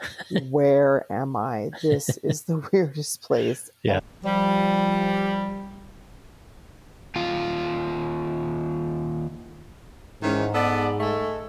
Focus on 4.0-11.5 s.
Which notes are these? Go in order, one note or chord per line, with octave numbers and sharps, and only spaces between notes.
F3 G3
D#2 F4
G#2 D#3 E3 C#4
B3 A4 D5
G#3 A3 A4